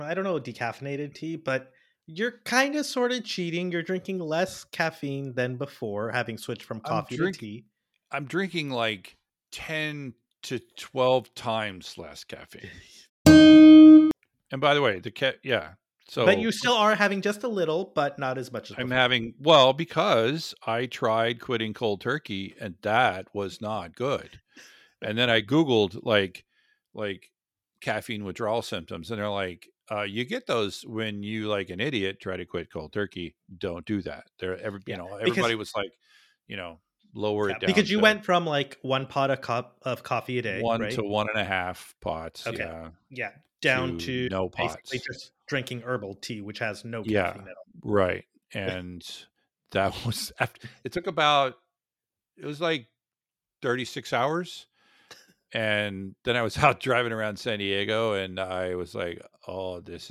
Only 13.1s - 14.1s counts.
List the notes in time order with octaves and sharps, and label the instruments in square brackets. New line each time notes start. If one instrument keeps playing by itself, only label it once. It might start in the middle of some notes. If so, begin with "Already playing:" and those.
[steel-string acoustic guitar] D#4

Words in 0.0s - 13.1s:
I don't know decaffeinated tea, but you're kind of sort of cheating. You're drinking less caffeine than before, having switched from coffee drink- to tea. I'm drinking like 10 to 12 times less caffeine.